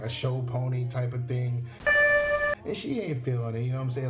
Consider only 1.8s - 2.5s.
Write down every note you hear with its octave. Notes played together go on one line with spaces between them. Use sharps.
D5